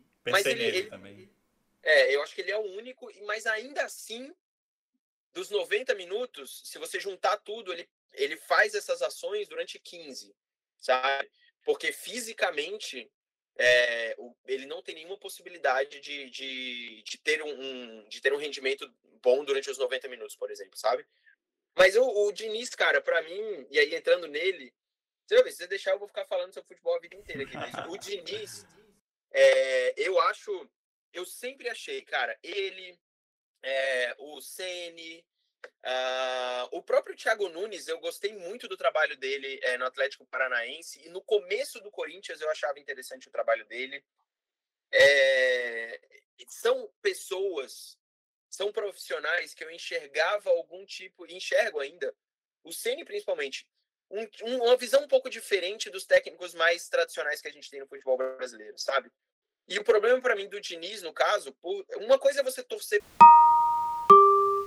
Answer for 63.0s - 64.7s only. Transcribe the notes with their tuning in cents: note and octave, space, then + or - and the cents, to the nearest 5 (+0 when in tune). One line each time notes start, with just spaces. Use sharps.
A#5 +15 D#6 -20
G4 +30 D6 +0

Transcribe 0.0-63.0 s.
Pensei mas ele, ele também. É, eu acho que ele é o único, mas ainda assim, dos 90 minutos, se você juntar tudo, ele, ele faz essas ações durante 15, sabe? Porque fisicamente é, ele não tem nenhuma possibilidade de, de, de, ter um, um, de ter um rendimento bom durante os 90 minutos, por exemplo, sabe? Mas o, o Diniz, cara, para mim, e aí entrando nele, se você deixar, eu vou ficar falando sobre futebol a vida inteira aqui, mas o Diniz, é, eu acho, eu sempre achei, cara, ele, é, o Ceni, Uh, o próprio Thiago Nunes, eu gostei muito do trabalho dele é, no Atlético Paranaense e no começo do Corinthians eu achava interessante o trabalho dele. É, são pessoas, são profissionais que eu enxergava algum tipo, enxergo ainda, o Ceni principalmente, um, uma visão um pouco diferente dos técnicos mais tradicionais que a gente tem no futebol brasileiro, sabe? E o problema para mim do Diniz, no caso, por, uma coisa é você torcer